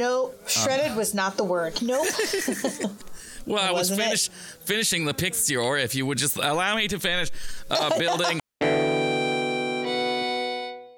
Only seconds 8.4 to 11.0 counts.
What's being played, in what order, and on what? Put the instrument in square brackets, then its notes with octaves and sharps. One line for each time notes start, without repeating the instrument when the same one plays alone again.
[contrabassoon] B2 [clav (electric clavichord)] D3 E3 [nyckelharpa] G5
[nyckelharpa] B4 F#5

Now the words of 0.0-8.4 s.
No, nope. shredded was not the word. Nope. Well, I was finish, finishing the picture. If you would just allow me to finish uh, building.